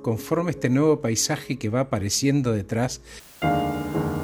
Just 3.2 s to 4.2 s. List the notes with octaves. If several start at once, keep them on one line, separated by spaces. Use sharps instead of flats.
F1 D#2 D3 G#3 D4 F5
F1 D#2 D3 G#3 D4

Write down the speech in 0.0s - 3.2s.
Conforme este nuevo paisaje que va apareciendo detrás